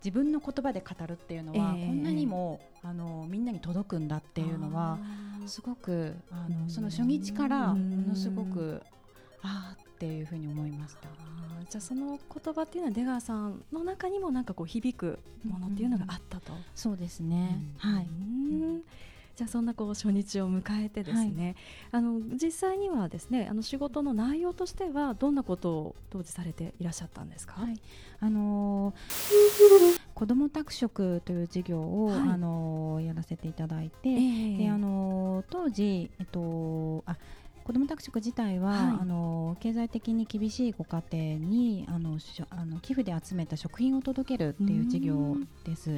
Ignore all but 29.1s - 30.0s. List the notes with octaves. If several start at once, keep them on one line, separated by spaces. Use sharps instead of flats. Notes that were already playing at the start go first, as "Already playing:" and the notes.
G#4
G#4
G4
F4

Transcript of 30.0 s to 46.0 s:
子ども宅食という事業を、はい、あのやらせていただいて、えー、であの当時、えっと、あ子ども宅食自体は、はい、あの経済的に厳しいご家庭にあのあの寄付で集めた食品を届けるっていう事業です。